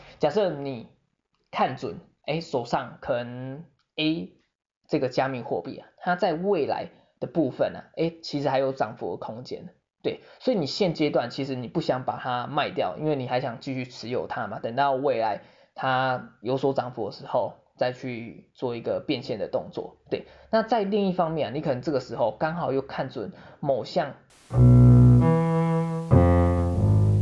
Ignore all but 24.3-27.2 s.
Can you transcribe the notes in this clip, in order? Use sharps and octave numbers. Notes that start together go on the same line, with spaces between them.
B1
E3
F2
G#1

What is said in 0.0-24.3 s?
假设你看准，哎，手上可能 A 这个加密货币啊，它在未来的部分呢、啊，哎，其实还有涨幅的空间，对，所以你现阶段其实你不想把它卖掉，因为你还想继续持有它嘛，等到未来它有所涨幅的时候，再去做一个变现的动作，对。那在另一方面，你可能这个时候刚好又看准某项